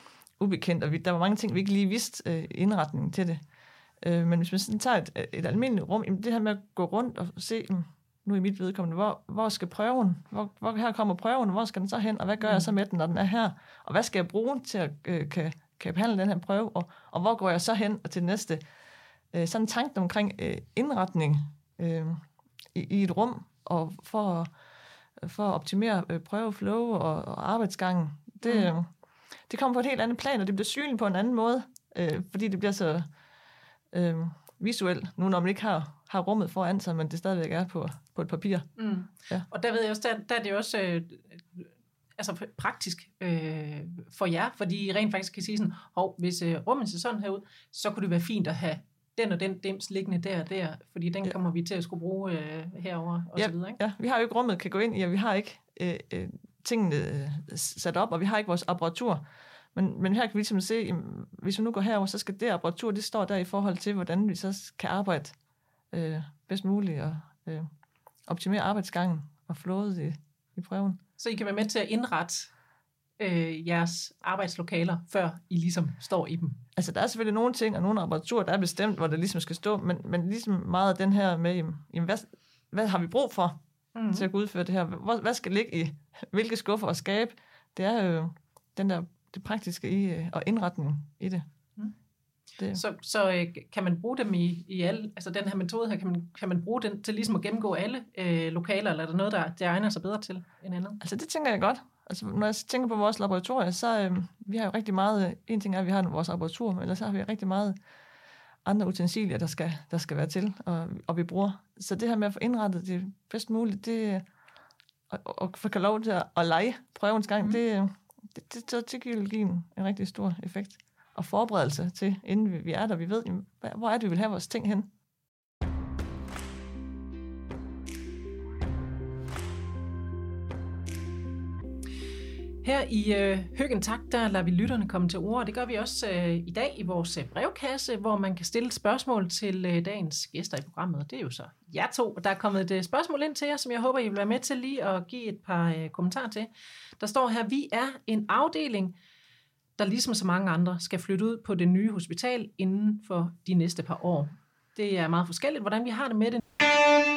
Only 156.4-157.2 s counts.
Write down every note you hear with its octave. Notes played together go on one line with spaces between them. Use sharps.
D4